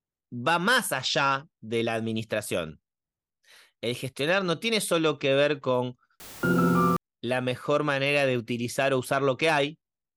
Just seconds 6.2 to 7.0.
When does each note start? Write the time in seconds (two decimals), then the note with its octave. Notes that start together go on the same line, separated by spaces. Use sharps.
6.43 C3 F3 B3 F6
6.58 E6
6.75 D6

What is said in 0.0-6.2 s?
va más allá de la administración. El gestionar no tiene solo que ver con